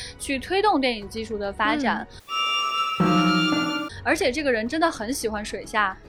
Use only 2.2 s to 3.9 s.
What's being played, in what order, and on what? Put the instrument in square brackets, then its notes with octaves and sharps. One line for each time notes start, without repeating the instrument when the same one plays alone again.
[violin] D6 F7 [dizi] E6
[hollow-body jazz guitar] F3 F#3 [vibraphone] D#4 [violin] D6 F6
[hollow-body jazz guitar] D4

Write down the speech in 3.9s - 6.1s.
而且这个人真的很喜欢水下。